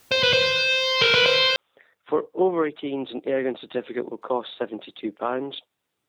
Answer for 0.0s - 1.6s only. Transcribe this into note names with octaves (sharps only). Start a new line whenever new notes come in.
C5
B4
C5
A#4
B4
C5